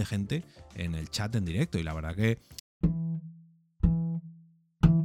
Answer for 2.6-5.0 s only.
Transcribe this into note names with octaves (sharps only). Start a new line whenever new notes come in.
E3
E3
E3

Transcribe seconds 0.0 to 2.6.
de gente en el chat en directo y la verdad que